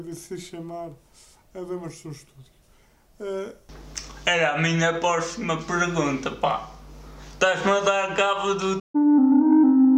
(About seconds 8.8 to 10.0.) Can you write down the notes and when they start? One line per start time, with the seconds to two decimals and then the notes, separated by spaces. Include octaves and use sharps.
8.94 D4
9.18 C4
9.32 D4
9.41 D#4
9.63 C4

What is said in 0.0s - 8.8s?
de se chamar Adamastor Studio. Uh, Era a minha próxima pergunta, pá. Estás-me a dar cabo do